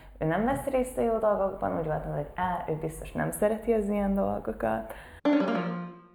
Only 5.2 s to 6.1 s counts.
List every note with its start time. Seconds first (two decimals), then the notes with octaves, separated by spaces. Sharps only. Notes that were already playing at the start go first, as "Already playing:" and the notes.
5.25 D4
5.33 C#4
5.40 G3
5.48 A#3
5.55 F3